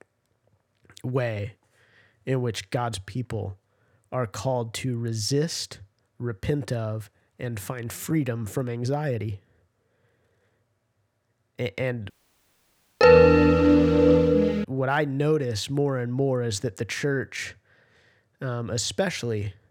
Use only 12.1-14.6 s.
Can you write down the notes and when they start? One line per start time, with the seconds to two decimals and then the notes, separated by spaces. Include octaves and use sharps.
13.01 E2 D4 A#4 B4
14.32 G#3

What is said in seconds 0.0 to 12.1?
way in which God's people are called to resist, repent of, and find freedom from anxiety. And